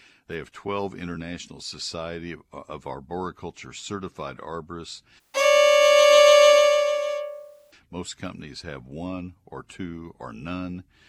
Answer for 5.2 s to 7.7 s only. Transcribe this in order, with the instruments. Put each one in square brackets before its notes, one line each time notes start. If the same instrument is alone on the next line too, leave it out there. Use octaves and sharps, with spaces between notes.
[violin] C#5 D5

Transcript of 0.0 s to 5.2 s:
They have 12 International Society of, of Arboriculture certified arborists.